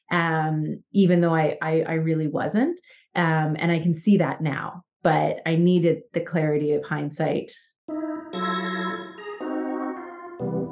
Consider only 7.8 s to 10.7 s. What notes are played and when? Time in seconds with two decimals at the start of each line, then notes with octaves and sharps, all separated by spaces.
7.88 D#4 E4
8.33 F#3 E4 F4 A4 G#6 A#6
9.18 G#4 A#5
9.41 C4 D#4 F#4
9.97 F4
10.39 C3 E3 G3 B3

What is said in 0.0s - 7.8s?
Um, even though I, I, I really wasn't, um, and I can see that now. But I needed the clarity of hindsight